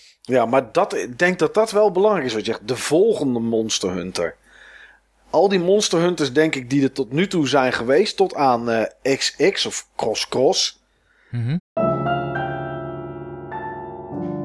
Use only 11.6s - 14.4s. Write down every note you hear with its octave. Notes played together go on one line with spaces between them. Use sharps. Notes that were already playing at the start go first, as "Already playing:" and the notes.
D2 C#3 F3 A3 E5 E6
F5 F6
G5 G6
A5 A6
G2 D3 F3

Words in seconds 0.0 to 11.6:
Ja, maar dat, ik denk dat dat wel belangrijk is wat je zegt. De volgende Monster Hunter. Al die Monster Hunters, denk ik, die er tot nu toe zijn geweest, tot aan eh, XX of Cross Cross. Mhm.